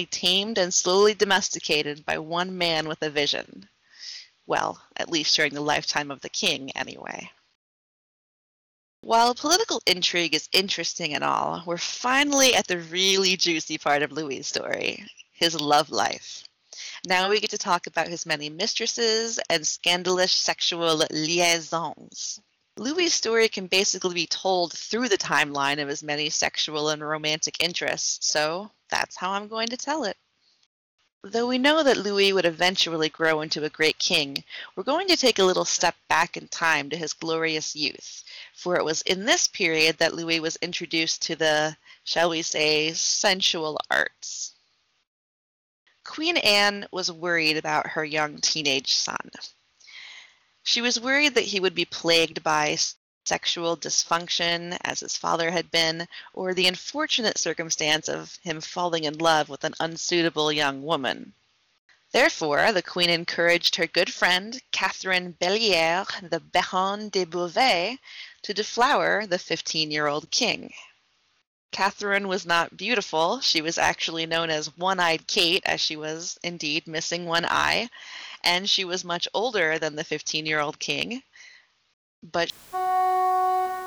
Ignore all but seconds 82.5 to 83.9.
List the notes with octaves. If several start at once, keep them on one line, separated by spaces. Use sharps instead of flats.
F#4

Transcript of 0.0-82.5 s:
tamed and slowly domesticated by one man with a vision. Well, at least during the lifetime of the king, anyway. While political intrigue is interesting and all, we're finally at the really juicy part of Louis' story his love life. Now we get to talk about his many mistresses and scandalous sexual liaisons. Louis' story can basically be told through the timeline of his many sexual and romantic interests, so that's how I'm going to tell it. Though we know that Louis would eventually grow into a great king, we're going to take a little step back in time to his glorious youth, for it was in this period that Louis was introduced to the, shall we say, sensual arts. Queen Anne was worried about her young teenage son. She was worried that he would be plagued by sexual dysfunction, as his father had been, or the unfortunate circumstance of him falling in love with an unsuitable young woman. Therefore, the queen encouraged her good friend, Catherine Belliere, the Baronne de Beauvais, to deflower the 15 year old king. Catherine was not beautiful. She was actually known as One Eyed Kate, as she was indeed missing one eye, and she was much older than the 15 year old king but